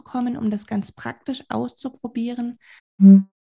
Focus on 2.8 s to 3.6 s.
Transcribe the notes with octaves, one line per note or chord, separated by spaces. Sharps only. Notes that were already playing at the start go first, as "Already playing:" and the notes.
G3